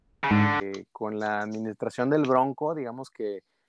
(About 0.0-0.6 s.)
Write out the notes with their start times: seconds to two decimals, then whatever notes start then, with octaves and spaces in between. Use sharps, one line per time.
0.24 C#3
0.31 G#2 D3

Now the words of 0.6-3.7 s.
con la administración del Bronco, digamos que